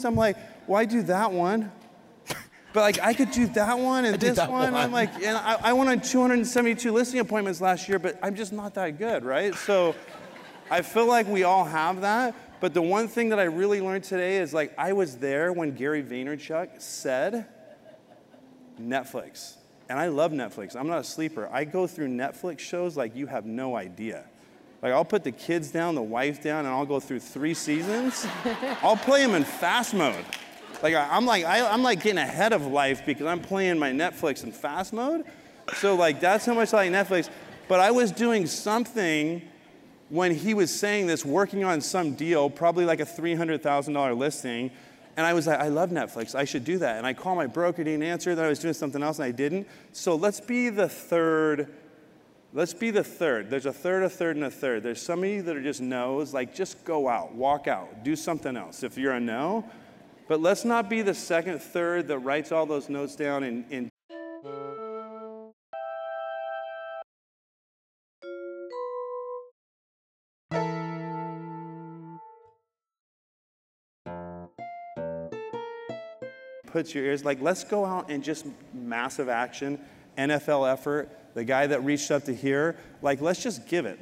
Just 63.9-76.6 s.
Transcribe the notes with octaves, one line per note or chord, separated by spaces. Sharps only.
E4 D5
C#3 A4
A3
E5 G5
F4 C#5
B4 B5 C6
E3 A4 A#4 E5
F2
F5
E2
A4
A#4
E5
C5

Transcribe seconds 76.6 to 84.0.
puts your ears. Like, let's go out and just massive action, NFL effort the guy that reached up to here, like, let's just give it.